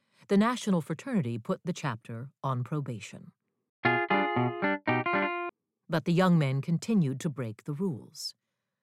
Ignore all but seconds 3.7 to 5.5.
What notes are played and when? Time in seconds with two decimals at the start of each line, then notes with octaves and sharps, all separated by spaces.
3.85 B2 F4 G#4
4.10 G3 D4 F4 G#4
4.36 B2
4.62 G3 D4
4.87 B2 D#4 G4
5.06 F4
5.13 G3 D4
5.22 F4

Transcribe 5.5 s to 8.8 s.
But the young men continued to break the rules.